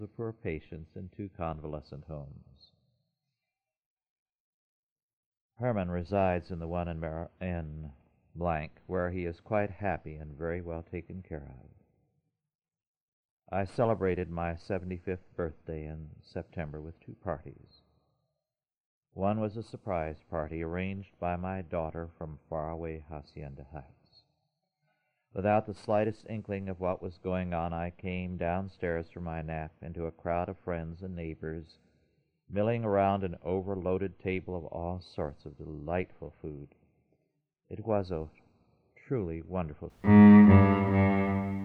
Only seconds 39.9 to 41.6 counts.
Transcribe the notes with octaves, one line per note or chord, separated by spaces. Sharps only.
G#2
G2
G2